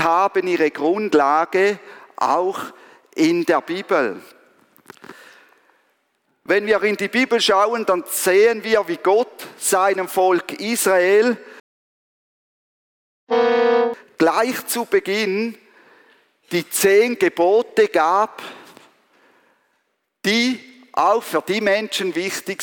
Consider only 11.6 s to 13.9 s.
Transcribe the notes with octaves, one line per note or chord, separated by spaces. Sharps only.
A#3 B3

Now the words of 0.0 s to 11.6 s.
haben ihre Grundlage auch in der Bibel. Wenn wir in die Bibel schauen, dann sehen wir, wie Gott seinem Volk Israel